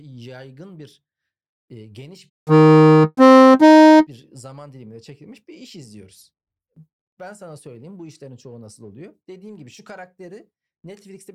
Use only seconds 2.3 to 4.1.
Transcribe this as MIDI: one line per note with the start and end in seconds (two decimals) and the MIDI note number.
2.50 3.03 51
3.19 3.54 60
3.61 3.99 63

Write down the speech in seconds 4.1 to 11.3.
bir zaman diliminde çekilmiş bir iş izliyoruz. Ben sana söyleyeyim bu işlerin çoğu nasıl oluyor. Dediğim gibi şu karakteri Netflix'te